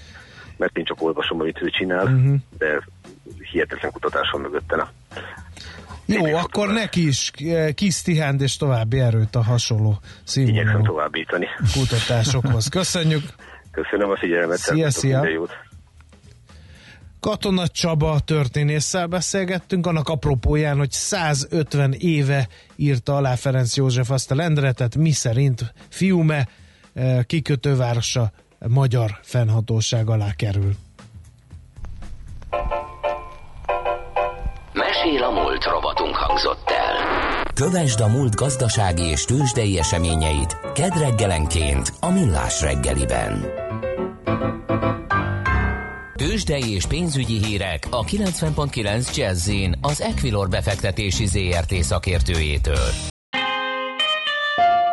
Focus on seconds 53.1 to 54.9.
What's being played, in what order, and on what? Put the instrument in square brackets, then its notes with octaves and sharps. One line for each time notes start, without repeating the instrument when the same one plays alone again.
[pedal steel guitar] C4 G#4 C5
D#5
D5
[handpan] F5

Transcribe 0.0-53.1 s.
Mert én csak olvasom, amit ő csinál, uh-huh. de hihetetlen kutatás van mögötte. Jó, Én akkor neki is eh, kis Tihánd és további erőt a hasonló színvonalú továbbítani. kutatásokhoz. Köszönjük! Köszönöm a figyelmet, szia, szia. Katona Csaba történésszel beszélgettünk, annak apropóján, hogy 150 éve írta alá Ferenc József azt a lendeletet, mi szerint Fiume eh, kikötővárosa magyar fennhatóság alá kerül. Mesél a múlt robotunk hangzott el. Kövesd a múlt gazdasági és tőzsdei eseményeit kedd reggelenként a Millás reggeliben. Tőzsdei és pénzügyi hírek a 90.9 jazz az Equilor befektetési ZRT szakértőjétől.